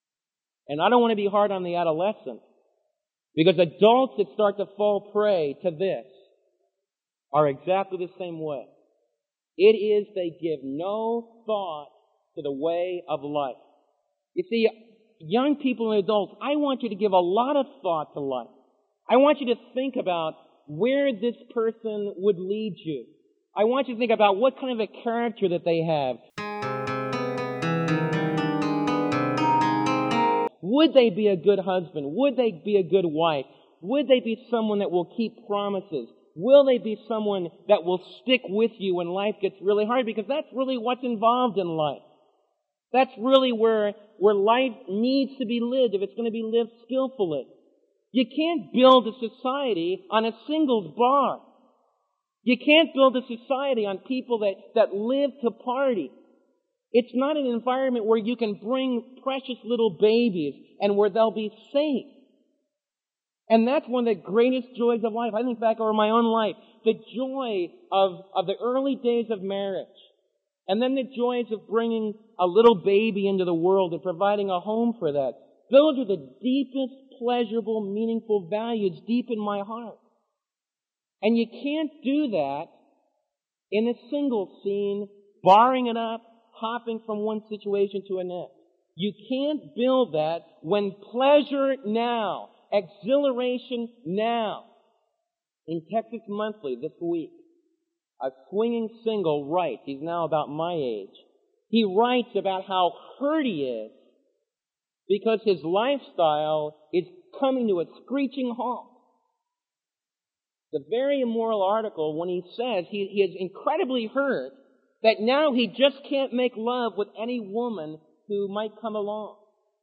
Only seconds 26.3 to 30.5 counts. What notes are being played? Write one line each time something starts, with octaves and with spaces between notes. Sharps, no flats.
G#3
C3
C3
B3
B3
E3
D#3
G3
D4
G#3
B3
C3
D#4
G#3
C4
A#3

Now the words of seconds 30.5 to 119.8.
Would they be a good husband? Would they be a good wife? Would they be someone that will keep promises? Will they be someone that will stick with you when life gets really hard? Because that's really what's involved in life. That's really where, where life needs to be lived if it's going to be lived skillfully. You can't build a society on a singles bar. You can't build a society on people that, that live to party. It's not an environment where you can bring precious little babies and where they'll be safe. And that's one of the greatest joys of life. I think back over my own life. The joy of, of the early days of marriage. And then the joys of bringing a little baby into the world and providing a home for that. Those are the deepest, pleasurable, meaningful values deep in my heart. And you can't do that in a single scene, barring it up, hopping from one situation to another. You can't build that when pleasure now, exhilaration now. In Texas Monthly this week, a swinging single writes, he's now about my age, he writes about how hurt he is because his lifestyle is coming to a screeching halt. The very immoral article when he says he, he is incredibly hurt that now he just can't make love with any woman who might come along